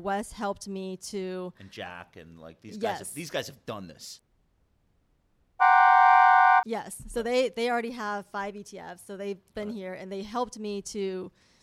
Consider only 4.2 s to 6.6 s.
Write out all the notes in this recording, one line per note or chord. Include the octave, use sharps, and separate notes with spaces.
F#5 G5 A#5 C6 D6 F#6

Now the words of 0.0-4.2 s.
Wes helped me to And Jack and like these guys. Yes. Have, these guys have done this.